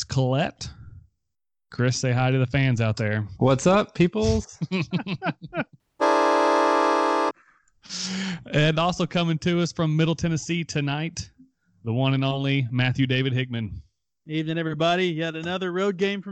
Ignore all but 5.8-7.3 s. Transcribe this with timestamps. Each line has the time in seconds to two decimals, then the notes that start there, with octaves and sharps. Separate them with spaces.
6.01 D4 E4 G#4 A#4 C5 D5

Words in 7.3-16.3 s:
and also coming to us from Middle Tennessee tonight, the one and only Matthew David Hickman. Evening, everybody. Yet another road game for